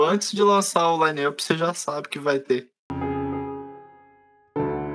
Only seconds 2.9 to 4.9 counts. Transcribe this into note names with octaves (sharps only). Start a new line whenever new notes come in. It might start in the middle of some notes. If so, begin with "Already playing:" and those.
Already playing: F2 C#3
G#4
G#4
D2 D3 A4